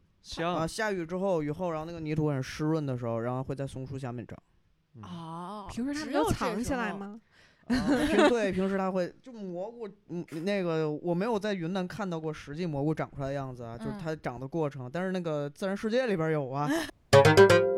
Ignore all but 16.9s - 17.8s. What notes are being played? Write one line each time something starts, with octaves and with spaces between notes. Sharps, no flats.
C#3
D#3
G3
F3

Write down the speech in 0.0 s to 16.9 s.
香啊！下雨之后，雨后，然后那个泥土很湿润的时候，然后会在松树下面长。嗯哦，平时他们只有藏起？来吗？啊对，平时它会就蘑菇，嗯，那个我没有在云南看到过实际蘑菇长出来的样子啊，就是嗯它长的过程。但是那个自然世界里边有啊，